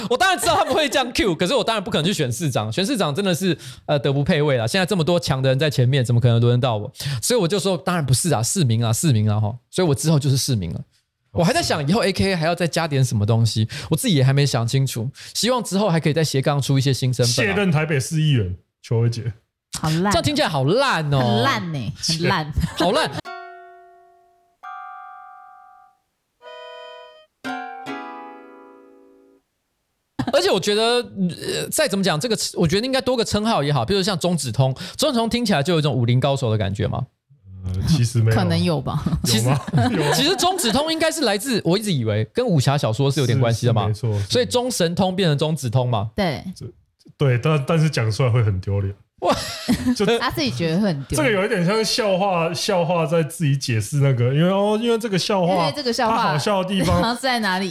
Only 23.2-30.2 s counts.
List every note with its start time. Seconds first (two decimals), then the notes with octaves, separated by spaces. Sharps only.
23.25 F#4 F5 F#5 C#6
24.63 F#5 G5 D6 D#6 F6 G6
26.43 B4 D#5 E5
27.44 C4 A#4 C#5 F#5 G5
27.86 B3 C#4 E4 G4 G#4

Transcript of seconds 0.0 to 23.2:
我当然知道他们会这样 Q，可是我当然不可能去选市长，选市长真的是呃德不配位啦。现在这么多强的人在前面，怎么可能轮得到我？所以我就说，当然不是啊，市民啊，市民啊哈。所以我之后就是市民了。我还在想以后 AKA 还要再加点什么东西，我自己也还没想清楚。希望之后还可以再斜杠出一些新身份。卸任台北市议员邱威杰，好烂，这样听起来好烂哦，很烂呢，很烂， 好烂。